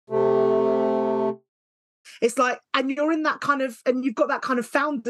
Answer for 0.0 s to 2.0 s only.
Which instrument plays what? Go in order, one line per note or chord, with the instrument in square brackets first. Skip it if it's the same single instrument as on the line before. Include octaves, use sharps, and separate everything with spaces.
[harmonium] C3 A3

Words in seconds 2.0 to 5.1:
It's like, and you're in that kind of, and you've got that kind of founder